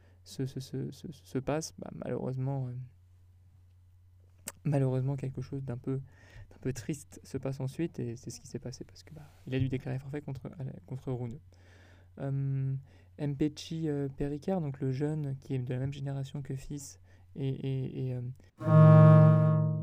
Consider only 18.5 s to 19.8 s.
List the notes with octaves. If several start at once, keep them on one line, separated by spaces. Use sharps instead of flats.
A2 D#3